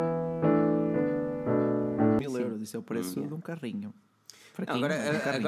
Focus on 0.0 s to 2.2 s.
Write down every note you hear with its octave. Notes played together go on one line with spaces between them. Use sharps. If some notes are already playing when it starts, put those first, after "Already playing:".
Already playing: E3 B3 E4
E3 A3 D4
D3 B3 D4
B2 A3 D4
A2 A3 D4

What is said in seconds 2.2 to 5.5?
mil sim. euros. Isso é o preço hum. de um carrinho. agora, um carrinho.